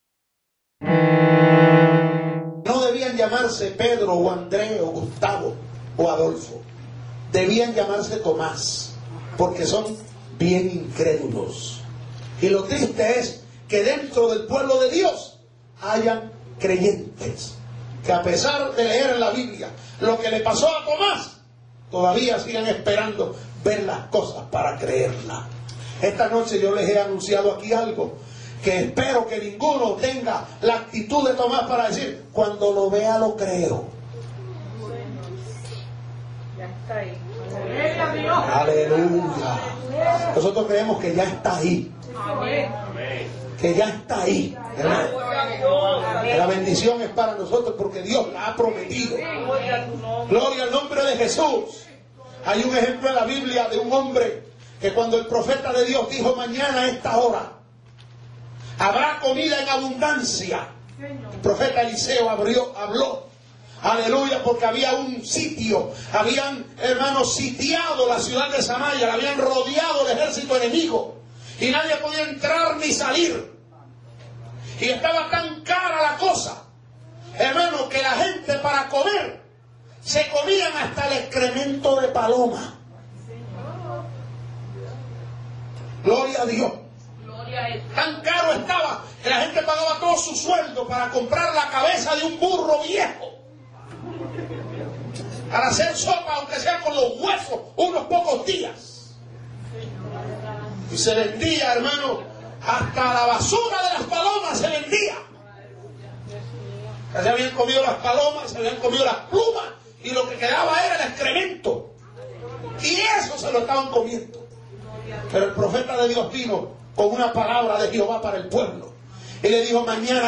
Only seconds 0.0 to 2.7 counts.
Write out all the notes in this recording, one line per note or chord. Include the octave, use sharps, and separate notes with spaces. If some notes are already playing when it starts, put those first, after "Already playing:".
D#3 E3